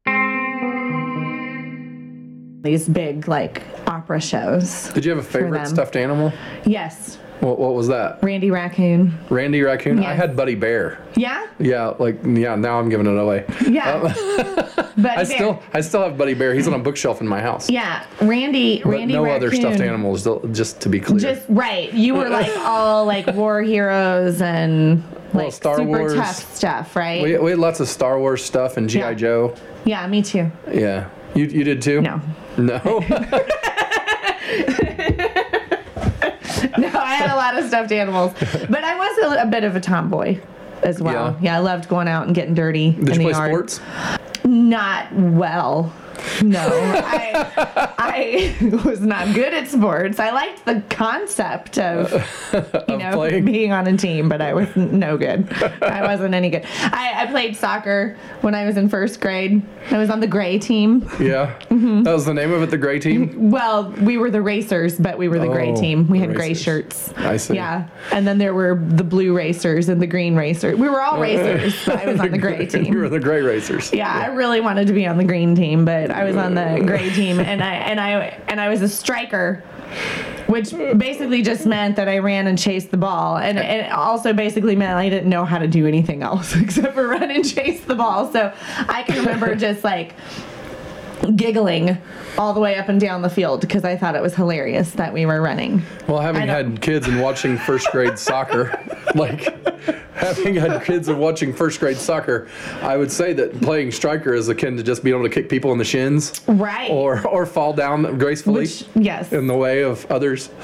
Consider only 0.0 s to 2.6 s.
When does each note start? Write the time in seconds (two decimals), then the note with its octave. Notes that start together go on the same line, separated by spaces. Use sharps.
0.06 G#3 C4
0.34 B3
0.62 B3
0.90 D#3
1.16 D#3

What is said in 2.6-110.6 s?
these big, like, opera shows. Did you have a favorite stuffed animal? Yes, What, what was that? Randy Raccoon. Randy Raccoon. I had Buddy Bear. Yeah? Yeah, like yeah. Now I'm giving it away. Yeah. Um, but I still I still have Buddy Bear. He's on a bookshelf in my house. Yeah, Randy But Randy no other stuffed animals. Just to be clear. Just right. You were like all like war heroes and like Star super Wars. tough stuff, right? we, we had lots of Star Wars stuff and GI Yeah. Joe. yeah, me too. Yeah. You you did too? No. No. No, I had a lot of stuffed animals. But I was a, a bit of a tomboy as well. Yeah. Yeah. I loved going out and getting dirty Did in you the play yard. sports? Not well. No, I, I was not good at sports. I liked the concept of, you know, playing? being on a team, but I was no good. I wasn't any good. I, I played soccer when I was in first grade. I was on the gray team. Yeah. Mm-hmm. That was the name of it, the gray team? Well, we were the racers, but we were the gray Oh, team. We had the gray shirts. I see. Yeah, and then there were the blue racers and the green racers. We were all racers, but I was on the gray team. you were the gray racers. Yeah, I really wanted to be on the green team, but I was on the gray team, and I and I and I was a striker, which basically just meant that I ran and chased the ball, and it also basically meant I didn't know how to do anything else except for run and chase the ball. So I can remember just like giggling all the way up and down the field because I thought it was hilarious that we were running. Well, having had kids and watching first grade soccer, like having had kids and watching first grade soccer, I would say that playing striker is akin to just being able to kick people in the shins Right. or or fall down gracefully Which yes, in the way of others.